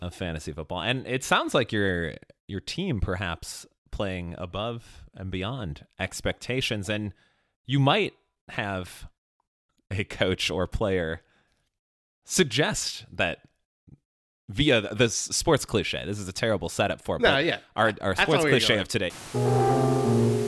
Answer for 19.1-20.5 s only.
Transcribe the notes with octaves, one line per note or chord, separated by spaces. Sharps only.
B2 F#4 G#4
G4 A4
F4 G4
C3 F4 G4
A#2 F#4 G#4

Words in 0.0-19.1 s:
of fantasy football, and it sounds like your your team perhaps playing above and beyond expectations, and you might have a coach or player suggest that via this sports cliche. This is a terrible setup for No, yeah. our our sports not where you're cliche of today.